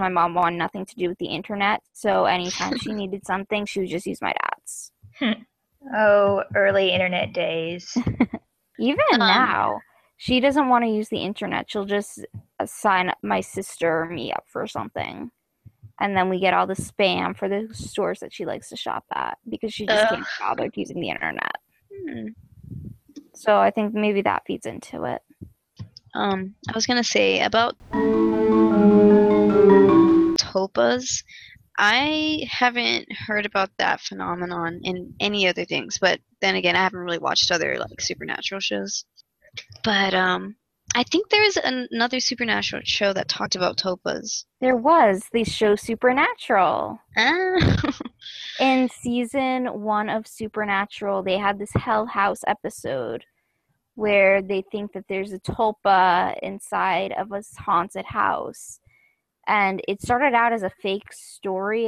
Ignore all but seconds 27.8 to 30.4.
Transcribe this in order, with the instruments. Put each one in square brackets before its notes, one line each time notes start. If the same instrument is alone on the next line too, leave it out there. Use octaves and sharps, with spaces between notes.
[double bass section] A3 [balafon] C#4
[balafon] E4
[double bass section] A3 [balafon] A#3
[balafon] E4
[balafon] G3 [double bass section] G#3
[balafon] D#4
B3
D#4
[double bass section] G3 [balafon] G#4
[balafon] C#4
[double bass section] F#3 [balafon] E4
[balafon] E4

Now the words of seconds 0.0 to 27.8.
my mom wanted nothing to do with the internet. So anytime she needed something, she would just use my dad's. Oh, early internet days. Even Um, now, she doesn't want to use the internet. She'll just sign up my sister or me up for something. And then we get all the spam for the stores that she likes to shop at because she just Ugh. can't be bothered using the internet. Hmm. So I think maybe that feeds into it. Um, I was gonna say about